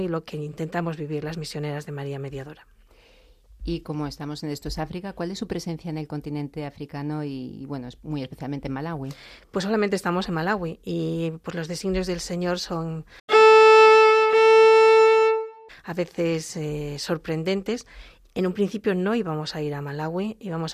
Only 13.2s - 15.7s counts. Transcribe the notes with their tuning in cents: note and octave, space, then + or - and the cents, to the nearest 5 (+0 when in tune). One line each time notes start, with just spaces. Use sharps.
A4 -5
A4 +15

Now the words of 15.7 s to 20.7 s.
a veces eh, sorprendentes en un principio no íbamos a ir a Malawi, íbamos